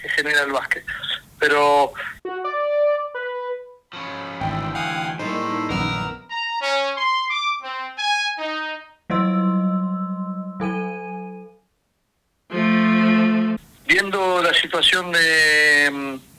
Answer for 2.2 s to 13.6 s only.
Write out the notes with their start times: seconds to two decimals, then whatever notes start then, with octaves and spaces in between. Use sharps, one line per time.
2.25 F#4
2.44 D5
3.14 B4
3.93 F3 C#4 B5
4.41 G#1 D2 E3 G5
4.75 F5 F#5 G#5 D#6
5.19 A2 G3 G#3 A#3 D#4 C5
5.70 A#1 F#2 D#3 B3 A#4 E6
6.30 A#5
6.61 C#4
6.96 C6
7.30 D6
7.62 C4
7.98 G#5
8.38 D#4
9.10 F#3 G3 D#5 C6 E6
10.60 F#3 A4 G#5 D#7
12.51 F3 A3